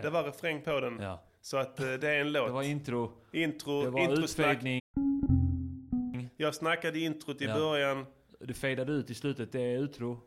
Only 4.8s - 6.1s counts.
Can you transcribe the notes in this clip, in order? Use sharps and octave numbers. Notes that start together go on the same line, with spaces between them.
C#4
C#4
F2 C3 C4
B3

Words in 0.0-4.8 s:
Det var refräng på den. Ja. Så att eh, det är en låt. Det var intro. Intro, Det var introsnack.